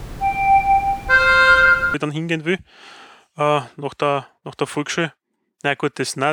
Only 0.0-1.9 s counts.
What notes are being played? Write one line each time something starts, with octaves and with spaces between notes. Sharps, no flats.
G5
C5 F6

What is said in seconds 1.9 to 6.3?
ich dann hingehen will, äh, nach, der, nach der Volksschule. Na gut, das, nein,